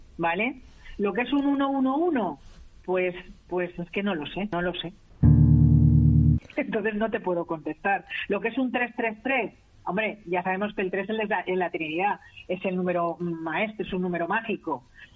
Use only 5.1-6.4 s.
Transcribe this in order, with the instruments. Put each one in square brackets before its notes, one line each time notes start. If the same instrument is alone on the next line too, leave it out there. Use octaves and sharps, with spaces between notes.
[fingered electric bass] D#2 A#2 D3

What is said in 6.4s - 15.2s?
Entonces no te puedo contestar. Lo que es un 333, hombre, ya sabemos que el 3 es la, en la Trinidad, es el número maestro, es un número mágico.